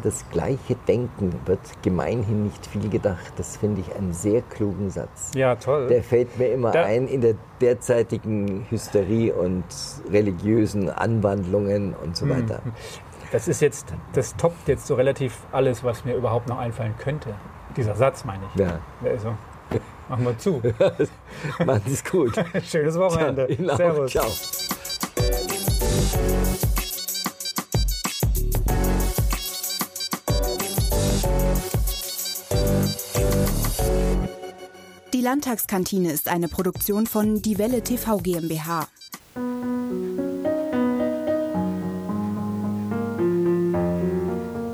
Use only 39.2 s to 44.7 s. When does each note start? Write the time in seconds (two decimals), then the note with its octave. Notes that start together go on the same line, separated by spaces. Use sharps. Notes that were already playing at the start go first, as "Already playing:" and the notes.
39.36 B3
39.62 B3
39.90 F#3
40.18 C#4
40.45 D#4
40.73 B3
41.00 D#4
41.27 D#4
41.54 F#2
41.82 F#2
42.09 G#2
42.37 G#2
42.64 G#2
42.91 A#3
43.18 F3
43.46 F3
43.74 F2
44.01 F#3
44.28 A#3
44.55 A#3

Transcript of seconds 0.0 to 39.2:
das Gleiche denken, wird gemeinhin nicht viel gedacht. Das finde ich einen sehr klugen Satz. Ja, toll. Der fällt mir immer Da- ein in der derzeitigen Hysterie und religiösen Anwandlungen und so weiter. Das ist jetzt, das toppt jetzt so relativ alles, was mir überhaupt noch einfallen könnte. Dieser Satz meine ich. Ja, Also, machen wir zu. macht es gut. Schönes Wochenende. Ihnen auch. Servus. Ciao. Die Landtagskantine ist eine Produktion von Die Welle TV GmbH.